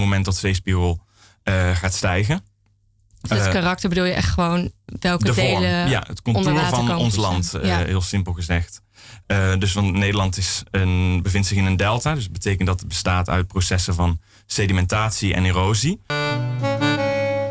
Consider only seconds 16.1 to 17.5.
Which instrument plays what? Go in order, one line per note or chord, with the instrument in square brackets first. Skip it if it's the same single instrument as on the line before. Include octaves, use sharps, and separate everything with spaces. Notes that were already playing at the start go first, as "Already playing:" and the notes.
Already playing: [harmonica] D3 D4
[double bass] B2
[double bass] A2 [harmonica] C#4
[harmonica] D3 D4
[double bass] G#2 [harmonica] C#4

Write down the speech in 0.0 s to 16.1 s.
moment dat zeespiegel gaat stijgen. Dus het karakter bedoel je echt gewoon welke de vorm, delen. Ja, het contour van ons land, uh, heel simpel gezegd. Uh, dus want Nederland is een, bevindt zich in een delta. Dus dat betekent dat het bestaat uit processen van sedimentatie en erosie.